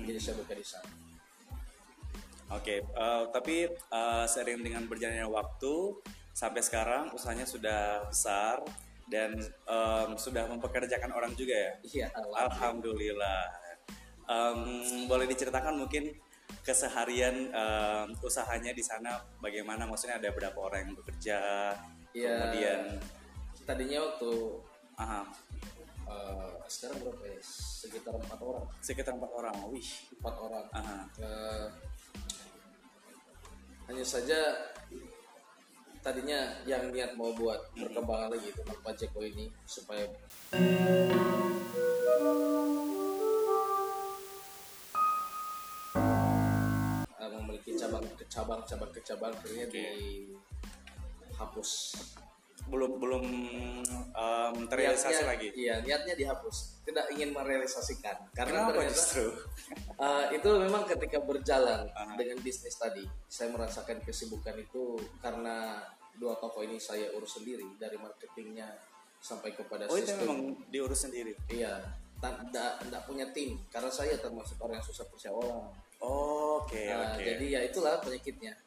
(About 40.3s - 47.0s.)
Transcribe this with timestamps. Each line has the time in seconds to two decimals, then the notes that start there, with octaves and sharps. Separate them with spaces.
40.53 B2 F3 F#3 D5 F7
40.84 C#5
41.10 G3 A#3 F4
41.74 B4
42.06 D#5
42.18 D4
42.89 G4
43.18 A4
43.45 G4
44.95 D#6
45.95 G#1